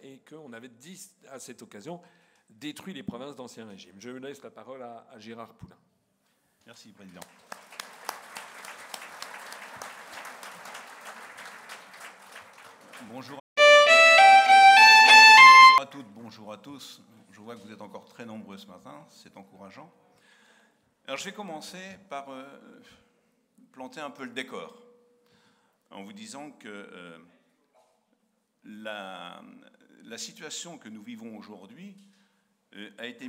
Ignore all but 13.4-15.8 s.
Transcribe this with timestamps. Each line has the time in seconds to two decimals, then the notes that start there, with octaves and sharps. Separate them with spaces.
13.58 D5
13.89 E5
14.18 G5
14.48 G5
14.77 A5
15.07 A5
15.37 C6